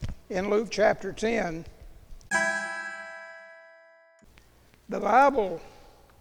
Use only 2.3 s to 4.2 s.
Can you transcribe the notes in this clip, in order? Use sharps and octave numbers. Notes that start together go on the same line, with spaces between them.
E4 G5 G#5